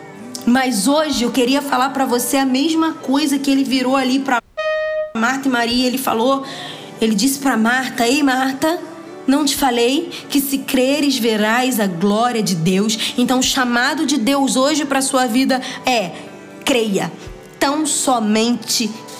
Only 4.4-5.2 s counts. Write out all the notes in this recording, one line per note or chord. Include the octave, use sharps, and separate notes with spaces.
D#5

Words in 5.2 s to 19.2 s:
Marta e Maria. Ele falou, ele disse para Marta: Ei, Marta, não te falei que se creres verás a glória de Deus? Então, o chamado de Deus hoje para sua vida é: creia. Tão somente